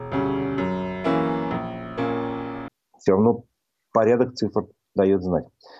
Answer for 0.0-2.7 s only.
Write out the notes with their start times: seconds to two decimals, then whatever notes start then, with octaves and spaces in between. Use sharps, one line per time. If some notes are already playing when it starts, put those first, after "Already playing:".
Already playing: E1
0.12 D2 C#3 G3 C#4
0.58 F#2
1.04 E3 A#3 C#4 E4
1.51 A#1
1.98 A#2 A#3 C#4